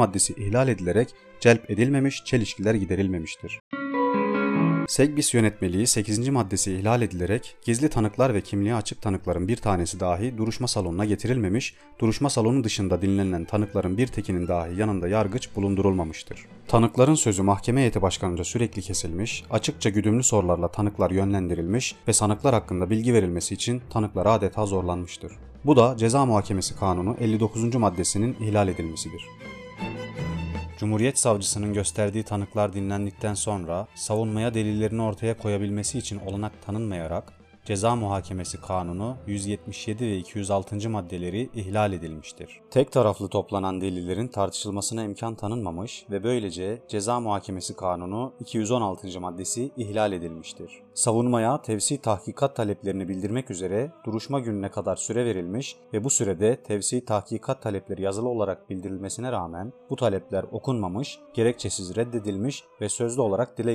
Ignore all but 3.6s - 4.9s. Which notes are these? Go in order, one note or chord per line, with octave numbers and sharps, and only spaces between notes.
C#4
B4
G#3
C#4
E3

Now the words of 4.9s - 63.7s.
Segbis yönetmeliği 8. maddesi ihlal edilerek gizli tanıklar ve kimliği açık tanıkların bir tanesi dahi duruşma salonuna getirilmemiş, duruşma salonu dışında dinlenilen tanıkların bir tekinin dahi yanında yargıç bulundurulmamıştır. Tanıkların sözü mahkeme heyeti başkanınca sürekli kesilmiş, açıkça güdümlü sorularla tanıklar yönlendirilmiş ve sanıklar hakkında bilgi verilmesi için tanıklar adeta zorlanmıştır. Bu da Ceza Muhakemesi Kanunu 59. maddesinin ihlal edilmesidir. Cumhuriyet Savcısının gösterdiği tanıklar dinlendikten sonra savunmaya delillerini ortaya koyabilmesi için olanak tanınmayarak Ceza Muhakemesi Kanunu 177 ve 206. maddeleri ihlal edilmiştir. Tek taraflı toplanan delillerin tartışılmasına imkan tanınmamış ve böylece Ceza Muhakemesi Kanunu 216. maddesi ihlal edilmiştir. Savunmaya tevsi tahkikat taleplerini bildirmek üzere duruşma gününe kadar süre verilmiş ve bu sürede tevsi tahkikat talepleri yazılı olarak bildirilmesine rağmen bu talepler okunmamış, gerekçesiz reddedilmiş ve sözlü olarak dile